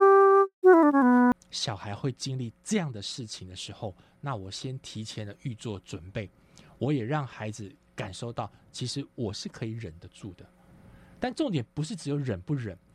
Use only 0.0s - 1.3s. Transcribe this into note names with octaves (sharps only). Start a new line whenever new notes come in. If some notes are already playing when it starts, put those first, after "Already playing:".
Already playing: G4
F#4
E4
D4
C#4
B3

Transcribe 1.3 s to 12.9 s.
小孩会经历这样的事情的时候，那我先提前的预做准备，我也让孩子感受到，其实我是可以忍得住的。但重点不是只有忍不忍，